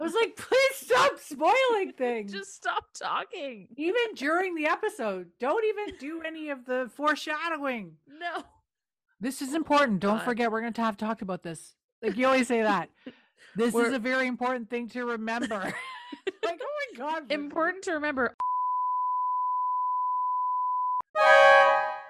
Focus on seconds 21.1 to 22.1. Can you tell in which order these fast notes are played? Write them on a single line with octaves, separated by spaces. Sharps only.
D#5 G#5 C#5 G5 B5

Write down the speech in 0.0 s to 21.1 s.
I was like, please stop spoiling things. just stop talking. even during the episode, don't even do any of the foreshadowing. No. This is important. Don't God. forget, we're going to have talked about this. Like you always say that. This is We're- a very important thing to remember. like, oh my god, Important to remember.